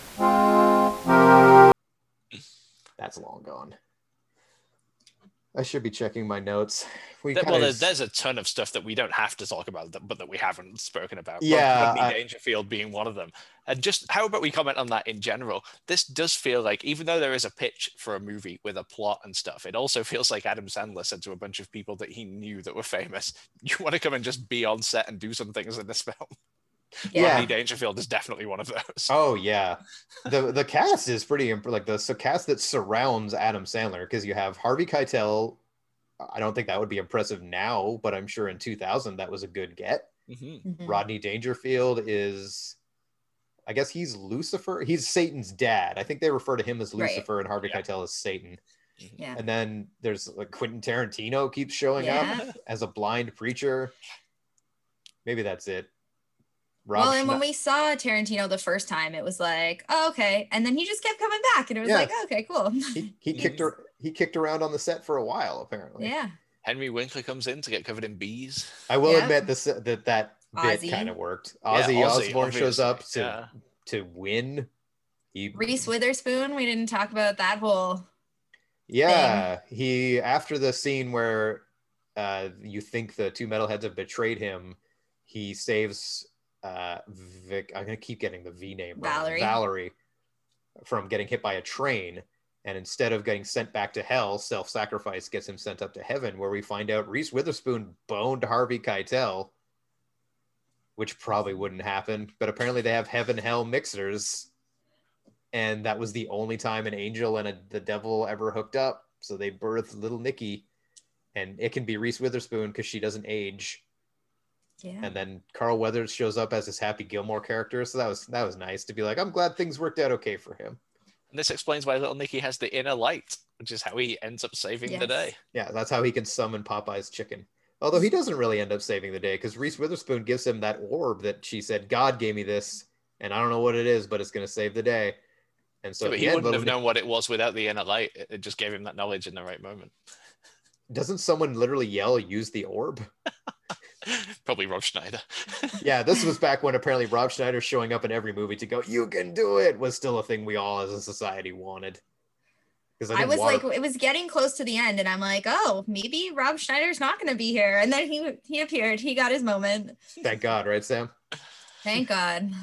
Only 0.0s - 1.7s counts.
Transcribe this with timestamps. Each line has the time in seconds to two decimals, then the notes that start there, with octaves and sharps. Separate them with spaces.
0.19 G#3 C4 F4
1.06 C3 F3 C4 G4 A#4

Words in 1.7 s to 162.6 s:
That's long gone. I should be checking my notes. We well, there's, there's a ton of stuff that we don't have to talk about, but that we haven't spoken about. Yeah, Rodney I- Dangerfield being one of them. And just how about we comment on that in general? This does feel like, even though there is a pitch for a movie with a plot and stuff, it also feels like Adam Sandler said to a bunch of people that he knew that were famous, "You want to come and just be on set and do some things in this film." Yeah. Rodney Dangerfield is definitely one of those. Oh yeah, the the cast is pretty imp- like the so cast that surrounds Adam Sandler because you have Harvey Keitel. I don't think that would be impressive now, but I'm sure in 2000 that was a good get. Mhm. Mhm. Rodney Dangerfield is I guess he's Lucifer. He's Satan's dad. I think they refer to him as Right. Lucifer and Harvey Yeah. Keitel as Satan. Yeah. And then there's like Quentin Tarantino keeps showing Yeah. up as a blind preacher. Maybe that's it. Rob well, and when we saw Tarantino the first time, it was like, oh, okay. And then he just kept coming back, and it was Yeah. like, oh, okay, cool. he, he kicked her, he kicked around on the set for a while. Apparently, yeah. Henry Winkler comes in to get covered in bees. I will Yeah. admit this that that bit kind of worked. Ozzy, Ozzy, Osbourne shows up to yeah. to win. He, Reese Witherspoon, we didn't talk about that whole. yeah, he after the scene where uh, you think the two metalheads have betrayed him, he saves uh, Vic. I'm gonna keep getting the V name wrong. Valerie. Valerie from getting hit by a train. And instead of getting sent back to hell, self sacrifice gets him sent up to heaven, where we find out Reese Witherspoon boned Harvey Keitel, which probably wouldn't happen. But apparently, they have heaven hell mixers. And that was the only time an angel and a, the devil ever hooked up. So they birthed little Nicky. And it can be Reese Witherspoon because she doesn't age. Yeah. And then Carl Weathers shows up as his Happy Gilmore character. So that was that was nice to be like, I'm glad things worked out okay for him. And this explains why little Nicky has the inner light, which is how he ends up saving the day. Yeah, that's how he can summon Popeye's chicken. Although he doesn't really end up saving the day because Reese Witherspoon gives him that orb that she said, God gave me this, and I don't know what it is, but it's going to save the day. And so So but he wouldn't have little- known what it was without the inner light. It it just gave him that knowledge in the right moment. doesn't someone literally yell, use the orb? Probably Rob Schneider. yeah, this was back when apparently Rob Schneider showing up in every movie to go, you can do it, was still a thing we all as a society wanted. Because I was like, it was getting close to the end, and I'm like, oh, maybe Rob Schneider's not going to be here. And then he he appeared. He got his moment. thank God, right, Sam? Thank God.